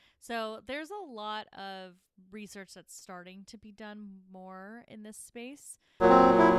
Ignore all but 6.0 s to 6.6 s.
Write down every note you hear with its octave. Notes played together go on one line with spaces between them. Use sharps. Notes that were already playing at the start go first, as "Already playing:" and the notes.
Already playing: A#2 F#3
C4
E4